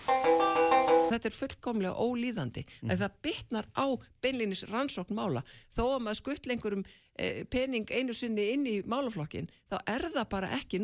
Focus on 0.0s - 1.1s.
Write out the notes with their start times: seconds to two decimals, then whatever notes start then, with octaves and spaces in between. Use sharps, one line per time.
0.08 C4
0.24 E3
0.40 G4
0.55 E3
0.71 C4
0.88 E3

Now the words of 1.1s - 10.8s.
þetta er fullkomlega ólíðandi. En það bitnar á beinlinis rannsókn mála. Þó að maður skutt lengur um e, pening einu sinni inn í málaflokkin þá er það bara ekki